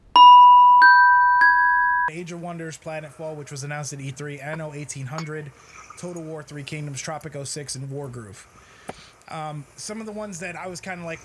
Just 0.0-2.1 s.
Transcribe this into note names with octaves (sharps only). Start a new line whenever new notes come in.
B5
G6
G#6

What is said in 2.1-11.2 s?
Age of Wonders, Planetfall, which was announced at E3, Anno 1800, Total War Three Kingdoms, Tropico 6, and Wargroove some of the ones that I was kind of like